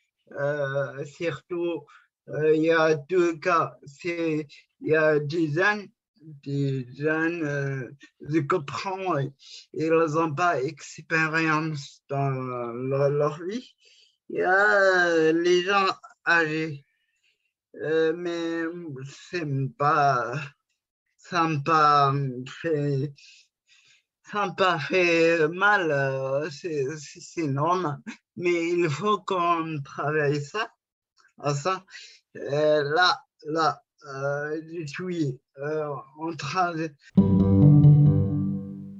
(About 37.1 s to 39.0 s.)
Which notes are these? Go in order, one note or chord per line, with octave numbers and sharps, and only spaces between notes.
G2 G3
G2
D3
D3
G2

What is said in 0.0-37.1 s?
euh, surtout, euh, il y a deux cas. C'est, il y a des jeunes, des jeunes, euh, comprends, ils n'ont pas expérience dans leur, vie. Il y a euh, les gens âgés, Euh, mais c'est pas, pas fait pas fait mal, euh, c'est normal. Mais il faut qu'on travaille ça, ça. Euh, là, là, euh, je suis euh, en train de